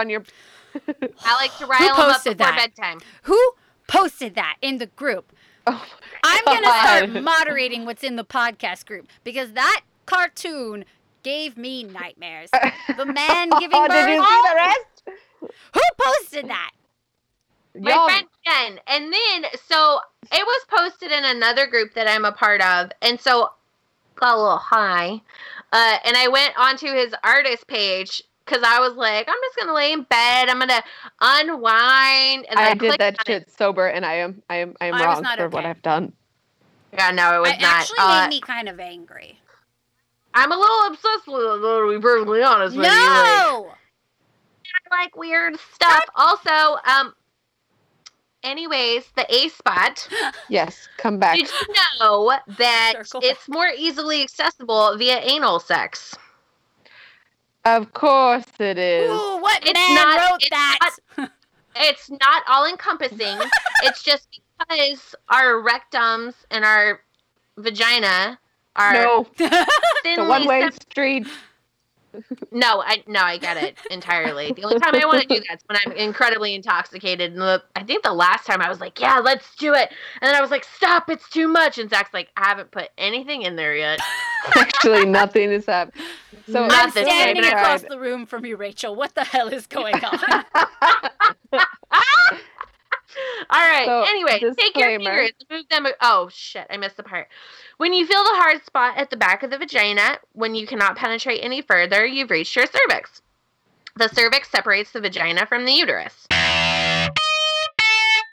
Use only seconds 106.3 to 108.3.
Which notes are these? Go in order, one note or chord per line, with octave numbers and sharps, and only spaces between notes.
E2
D#5
A4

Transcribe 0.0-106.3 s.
on your? I like to rile them up posted before that? bedtime. Who posted that in the group? Oh, I'm gonna start moderating what's in the podcast group because that cartoon gave me nightmares. The man giving Oh, did you birth. see the rest? Who posted that? My Y'all, friend Jen. And then, so it was posted in another group that I'm a part of. And so got a little high. Uh, and I went onto his artist page because I was like, I'm just going to lay in bed. I'm going to unwind. And then I did that on it. shit sober, and I am I am I am I was wrong not for what. I've done. Yeah, no, it was It not. actually Uh, made me kind of angry. I'm a little obsessed with it, to be perfectly honest with you. Like, No. I like weird stuff. Also, um, anyways, the A spot. Yes, come back. Did you know that Circle it's more easily accessible via anal sex? Of course it is. Ooh, what It's man not- wrote it's that? It's not all encompassing. it's just because our rectums and our vagina are No, thinly it's a one-way street. No, I no, I get it entirely. The only time I want to do that is when I'm incredibly intoxicated. And the, I think the last time I was like, "Yeah, let's do it," and then I was like, "Stop! It's too much." And Zach's like, "I haven't put anything in there yet." Actually, nothing is happening. So I'm Nothing's so I standing across the room from you, Rachel. What the hell is going on? All right. So, anyway, take your fingers, move them. Oh shit! I missed the part. When you feel the hard spot at the back of the vagina, when you cannot penetrate any further, you've reached your cervix. The cervix separates the vagina from the uterus.